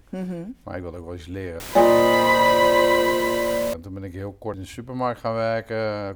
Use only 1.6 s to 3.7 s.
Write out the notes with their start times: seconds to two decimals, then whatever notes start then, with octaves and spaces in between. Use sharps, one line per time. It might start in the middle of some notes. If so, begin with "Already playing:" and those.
1.75 A#2 C5 D#5 A#5 B5